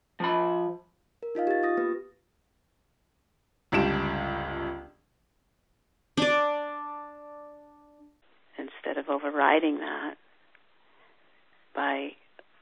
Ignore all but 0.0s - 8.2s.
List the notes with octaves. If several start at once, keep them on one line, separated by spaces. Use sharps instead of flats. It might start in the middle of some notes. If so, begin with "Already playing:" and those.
F3 B5
A#4
D#4 F4 D#5 F5
G4 A6
F4 D#6 A#6
A#3 B3 G4 B4 A#6
G1 C#2 D4 G4 D7 E7
D4 D5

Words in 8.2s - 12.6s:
instead of overriding that by